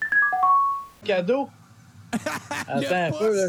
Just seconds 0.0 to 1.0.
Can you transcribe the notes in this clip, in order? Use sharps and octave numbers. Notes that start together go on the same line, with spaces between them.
A6
G#6
D6
F#5
C#6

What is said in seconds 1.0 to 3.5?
cadeau? Attends un peu, là,